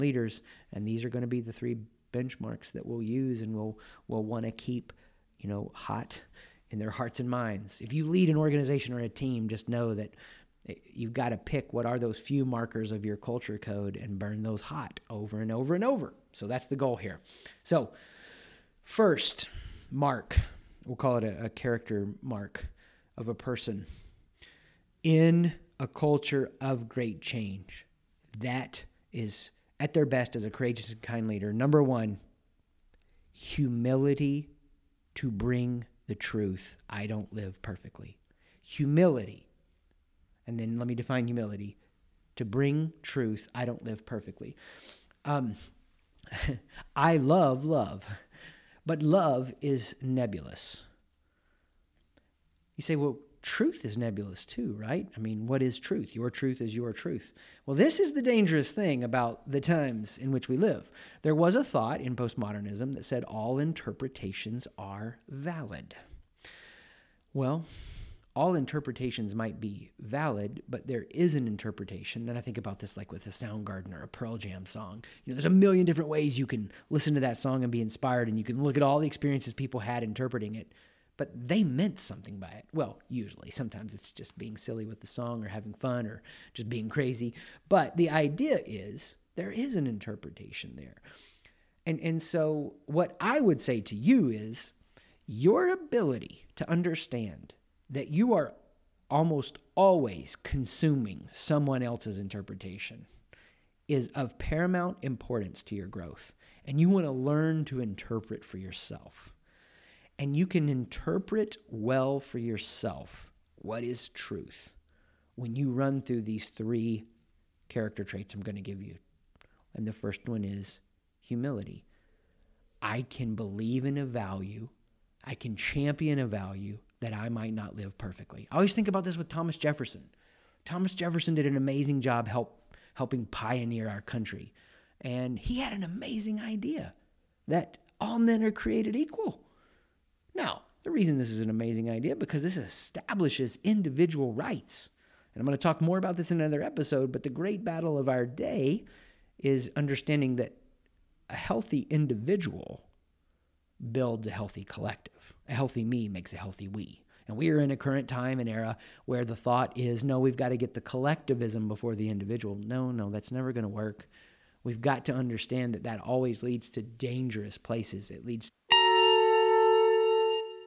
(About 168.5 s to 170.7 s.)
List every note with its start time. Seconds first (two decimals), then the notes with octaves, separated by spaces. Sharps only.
168.72 F#4 A4 A#5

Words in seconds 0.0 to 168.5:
leaders. And these are going to be the three benchmarks that we'll use and we'll, we'll want to keep, you know, hot in their hearts and minds. If you lead an organization or a team, just know that eh, you've got to pick what are those few markers of your culture code and burn those hot over and over and over. So that's the goal here. So, first mark, we'll call it a, a character mark of a person. In a culture of great change that is at their best as a courageous and kind leader. Number one, humility to bring the truth. I don't live perfectly. Humility. And then let me define humility to bring truth. I don't live perfectly. Um, I love love, but love is nebulous. You say, well, truth is nebulous too, right? I mean, what is truth? Your truth is your truth. Well, this is the dangerous thing about the times in which we live. There was a thought in postmodernism that said all interpretations are valid. Well, all interpretations might be valid, but there is an interpretation. And I think about this like with a Soundgarden or a Pearl Jam song. You know, there's a million different ways you can listen to that song and be inspired, and you can look at all the experiences people had interpreting it but they meant something by it. Well, usually. Sometimes it's just being silly with the song or having fun or just being crazy. But the idea is there is an interpretation there. And, and so, what I would say to you is your ability to understand that you are almost always consuming someone else's interpretation is of paramount importance to your growth. And you want to learn to interpret for yourself and you can interpret well for yourself what is truth when you run through these three character traits I'm going to give you. And the first one is humility. I can believe in a value, I can champion a value that I might not live perfectly. I always think about this with Thomas Jefferson. Thomas Jefferson did an amazing job help, helping pioneer our country. And he had an amazing idea that all men are created equal. Now, the reason this is an amazing idea because this establishes individual rights. And I'm going to talk more about this in another episode, but the great battle of our day is understanding that a healthy individual builds a healthy collective. A healthy me makes a healthy we. And we are in a current time and era where the thought is no, we've got to get the collectivism before the individual. No, no, that's never going to work. We've got to understand that that always leads to dangerous places. It leads